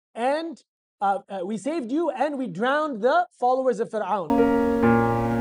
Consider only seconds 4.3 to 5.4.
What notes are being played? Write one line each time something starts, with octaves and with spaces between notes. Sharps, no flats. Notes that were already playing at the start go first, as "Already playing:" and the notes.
Already playing: A#3 C#4
A#4
A#2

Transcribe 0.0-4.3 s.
and uh, uh, we saved you and we drowned the followers of Fir'aun.